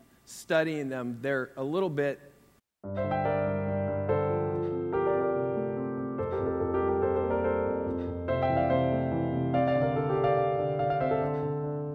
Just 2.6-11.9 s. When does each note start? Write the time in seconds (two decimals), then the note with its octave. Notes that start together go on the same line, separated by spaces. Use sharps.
2.84 G2
2.97 C5 E5
3.04 D3
3.11 E5 G5
3.25 G2 A#4 D5
3.46 G2
3.67 G2
3.88 G2
4.08 D3 A4 C5
4.30 F3
4.51 F3
4.72 C4
4.93 F3 G4 A#4
5.07 A#4 D5
5.14 C4
5.20 A#4 D5
5.34 C3
5.56 A3
5.77 C4
5.97 C4
6.18 F2 A4 C5
6.32 G4 A#4
6.39 F2
6.46 A4
6.60 F2 A4
6.74 G4 A#4
6.81 G3
6.89 G4 A#4
7.02 F2 A4 C5
7.16 A4 C5
7.23 A#3
7.30 A#4 D5
7.44 G3 A4 C5
7.66 F2
7.86 F2
8.07 F2
8.28 C3 C5 E5
8.42 E5 G5
8.49 E3
8.56 D5 F5
8.70 C3 C5 E5
8.92 A3
9.12 E3
9.32 C3
9.53 C4 D5 F5
9.67 D5 F5
9.75 D3
9.81 A#4 D5
9.96 D3 A4
10.09 G4
10.17 D3
10.24 D5 F5
10.38 D3
10.59 D3
10.79 D3 D5 F5
10.90 D5 F5
11.00 C4 C5 E5
11.11 A4
11.21 D3
11.42 D3
11.64 D4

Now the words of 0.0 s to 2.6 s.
studying them, they're a little bit,